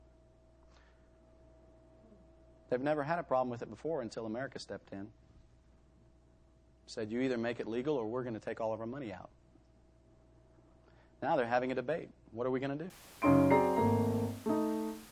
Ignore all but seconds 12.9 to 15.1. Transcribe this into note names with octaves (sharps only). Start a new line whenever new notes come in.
F#2 C#3 C#4 D#4 C6 D7
F#3 C4 G#4 D5 A#5 C7
G#1 A3 A#3 A#5
A3 D#4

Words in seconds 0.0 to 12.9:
They've never had a problem with it before until America stepped in. Said, you either make it legal or we're going to take all of our money out. Now they're having a debate. What are we going to do?